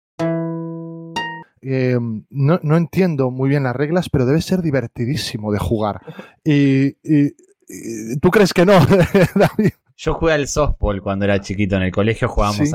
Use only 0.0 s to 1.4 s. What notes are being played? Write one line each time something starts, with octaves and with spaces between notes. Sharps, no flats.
E3
A#5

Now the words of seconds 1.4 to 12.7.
eh, no, no entiendo muy bien las reglas, pero debe ser divertidísimo de jugar. Y, y- y- ¿tú crees que no, David? Yo jugué al softball cuando era chiquito. En el colegio jugábamos Sí.